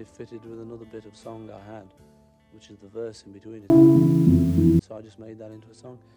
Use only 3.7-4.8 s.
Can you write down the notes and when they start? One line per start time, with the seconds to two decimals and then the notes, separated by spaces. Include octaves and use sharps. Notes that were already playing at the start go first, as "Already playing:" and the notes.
Already playing: C#3 E4
3.95 E3
4.26 F2
4.58 E3